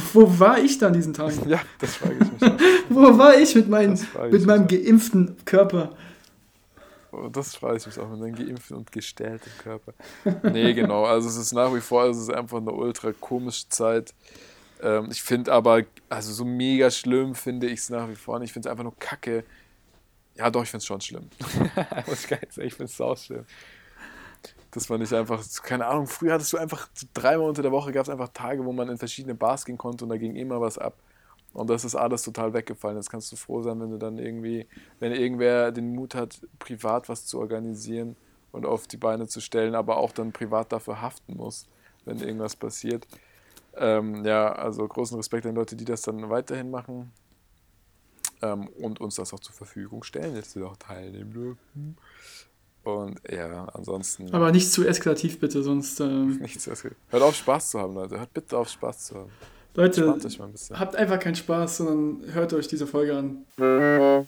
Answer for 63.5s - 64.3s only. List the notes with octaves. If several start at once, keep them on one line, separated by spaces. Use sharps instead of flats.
C3
D3
C#3